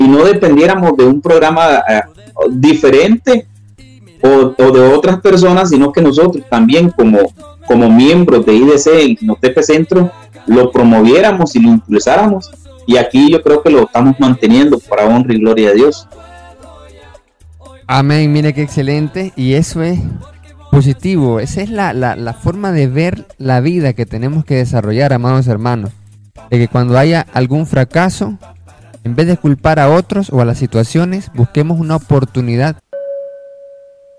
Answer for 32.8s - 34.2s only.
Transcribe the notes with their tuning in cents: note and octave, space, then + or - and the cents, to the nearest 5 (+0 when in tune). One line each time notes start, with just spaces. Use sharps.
C#5 +10